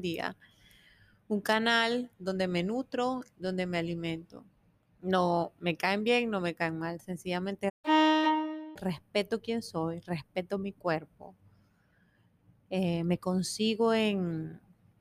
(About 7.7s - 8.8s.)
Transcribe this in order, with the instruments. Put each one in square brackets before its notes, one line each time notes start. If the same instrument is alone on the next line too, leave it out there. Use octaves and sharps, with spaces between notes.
[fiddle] D#4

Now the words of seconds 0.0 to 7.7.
día un canal donde me nutro, donde me alimento. No me caen bien, no me caen mal. Sencillamente